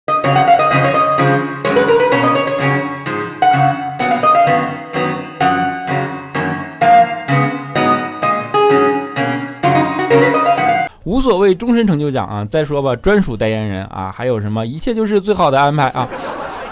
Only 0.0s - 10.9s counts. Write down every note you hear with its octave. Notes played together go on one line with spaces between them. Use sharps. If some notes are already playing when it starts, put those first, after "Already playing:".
D#5
F2 C#3 F#3 C#5
F#5
F5
D#5
F2 C#3 F3 D#5
C#5
D#5
C#3 F3 G#3
F#2 F3 G#3 C#5
B4
A#4
B4
B2 A#3 C#4 C#5
D#5
C#5
C#5
F2 C#3 F#3 C#4
G#2 F3 G#3
F#5
F2 C#3
A#2 F#3 B3 F#5
F5
D#5
F5
F#2 D#3 F#3 B3
F#2 D#3 F#3 B3
F#2 F3 F#5
F2 C#3 F#3
F#2 D#3 A#3 C#4
G#2 F3 A#3 F5
C#3 G#3 B3
G#2 F#3 B3 D#5
A#2 G#3 D#5
G#4
G#2 F#3 C#4
B2 A#3 C#4
F#2 C#3 F#3 F4
D#4
F#4
C#3 F#3 C#4 A#4
B4
D#5
F5
G#2 F3 F#5
F5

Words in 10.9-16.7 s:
无所谓终身成就奖啊，再说吧，专属代言人啊，还有什么？一切就是最好的安排啊。